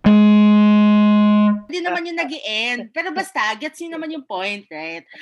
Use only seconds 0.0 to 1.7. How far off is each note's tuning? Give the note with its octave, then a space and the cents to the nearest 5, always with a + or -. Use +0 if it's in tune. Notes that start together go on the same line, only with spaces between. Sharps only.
G#3 +15